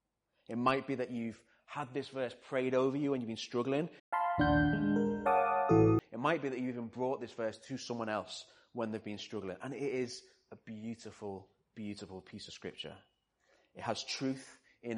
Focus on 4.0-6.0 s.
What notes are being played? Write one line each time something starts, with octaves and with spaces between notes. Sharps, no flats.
F5 A5 B5 C6
A#1 D#2 D4 F#5 G6
G#3
A#4
C#5 F5 F#5 A5 D6 D#6
A1 E3 F#4 A4 D#6